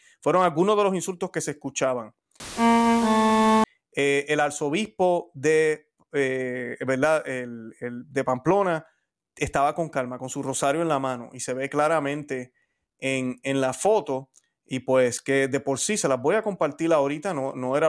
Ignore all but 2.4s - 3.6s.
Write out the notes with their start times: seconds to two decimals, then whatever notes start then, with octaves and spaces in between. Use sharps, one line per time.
2.58 A#3
3.03 A3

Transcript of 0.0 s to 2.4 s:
Fueron algunos de los insultos que se escuchaban.